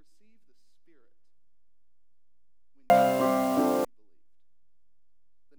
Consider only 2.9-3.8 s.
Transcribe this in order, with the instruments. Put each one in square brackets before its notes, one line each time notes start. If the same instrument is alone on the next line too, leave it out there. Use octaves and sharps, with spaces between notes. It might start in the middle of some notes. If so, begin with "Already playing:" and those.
Already playing: [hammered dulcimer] C3 G3 C4 G4 [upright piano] F5
[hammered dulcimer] C3 G3 C4 G4
D3 F3 C4 G4